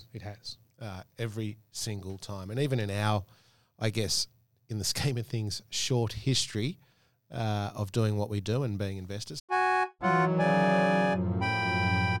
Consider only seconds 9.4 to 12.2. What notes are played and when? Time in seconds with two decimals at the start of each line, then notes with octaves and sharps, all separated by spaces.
9.51 F#4 G#5
10.03 D#3 E3 F#3 F4 F#5
10.39 C#3 D5 G#5
11.08 F#2 A2 F3
11.41 G5 B5